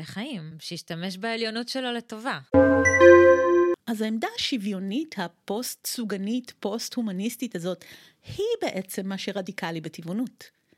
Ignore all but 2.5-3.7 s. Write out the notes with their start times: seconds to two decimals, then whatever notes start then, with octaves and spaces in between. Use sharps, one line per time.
2.54 F#2 C5
2.85 B6
3.00 F4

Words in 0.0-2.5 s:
חיים, שישתמש בעליונות שלו לטובה.